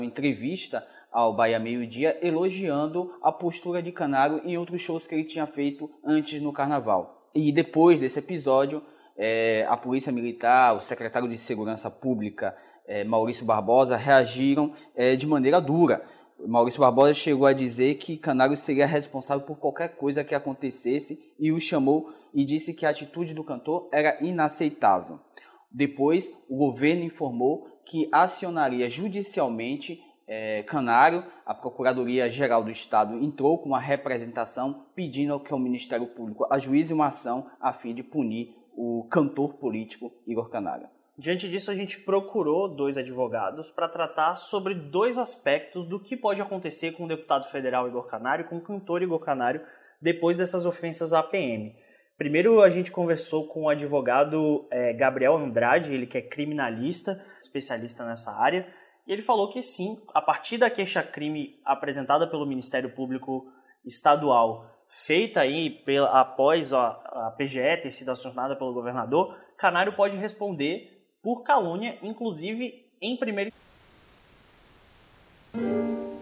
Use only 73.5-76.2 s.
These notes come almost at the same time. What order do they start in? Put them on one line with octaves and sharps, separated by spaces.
A#3 B4 G4 D4 G#4